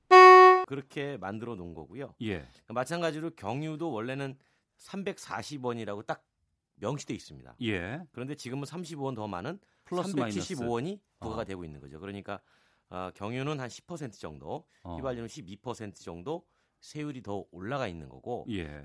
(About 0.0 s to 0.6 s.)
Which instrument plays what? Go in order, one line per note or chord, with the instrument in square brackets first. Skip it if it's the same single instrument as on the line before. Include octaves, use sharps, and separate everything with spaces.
[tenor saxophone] F#4